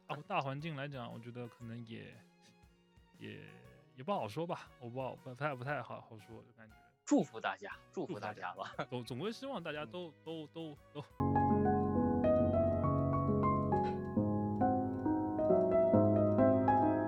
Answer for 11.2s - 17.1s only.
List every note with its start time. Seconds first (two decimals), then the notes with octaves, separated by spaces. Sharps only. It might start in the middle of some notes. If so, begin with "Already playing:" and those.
Already playing: F#1 C#3 G#5 C6
11.35 G#5
11.50 G#3
11.65 F#5
11.95 E2
12.24 D#5
12.39 F#1
12.53 E5
12.83 C#3 C#6
13.13 C#6
13.28 G#3
13.43 C6
13.72 F#3 G#5
14.16 G#2
14.61 C4 F#5
15.05 D#4
15.39 D#5
15.50 F#3 E5
15.71 E5
15.93 G#2 E5
16.16 D#5
16.38 C4 E5
16.68 G#5
16.83 D#4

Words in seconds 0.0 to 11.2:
大大环境来讲，我觉得可能也也。也不好说吧，我不好不太不太好好说，就感觉祝福大家，祝福大家吧，总总归希望大家 都都都都